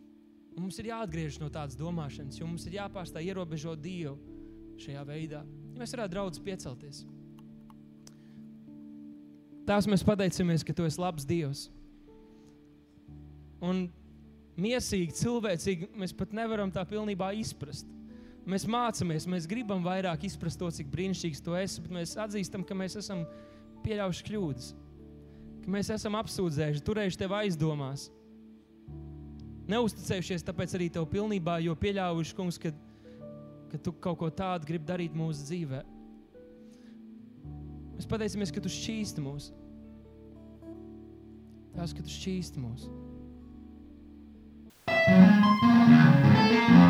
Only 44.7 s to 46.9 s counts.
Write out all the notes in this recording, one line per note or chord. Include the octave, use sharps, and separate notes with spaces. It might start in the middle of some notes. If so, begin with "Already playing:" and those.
E5
F#3
G#3
C6
A#3
A#3
D#2
C#3
G#2
A4
A#3
F2